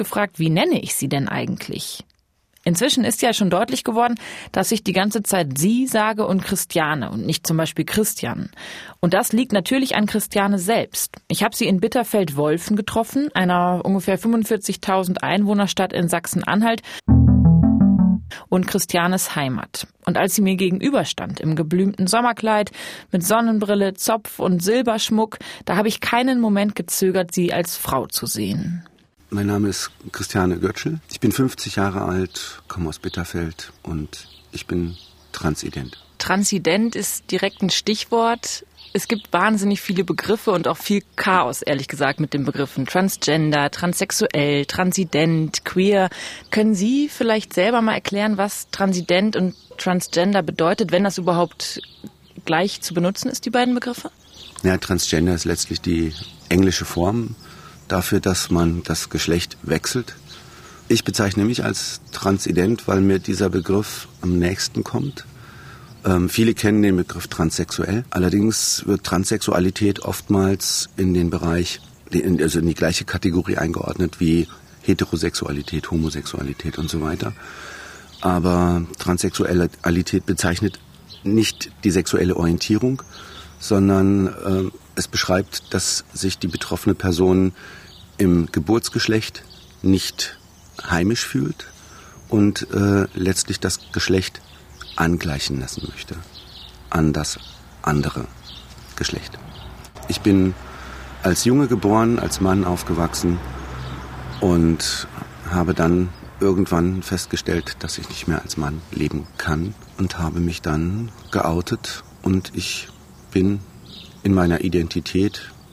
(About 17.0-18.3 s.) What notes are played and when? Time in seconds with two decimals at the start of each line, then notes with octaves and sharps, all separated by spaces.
17.08 E2 B2 A3 C4
17.27 G3 B3
17.45 E3
17.63 A3 C4
17.81 G3 B3
17.99 F#3 A3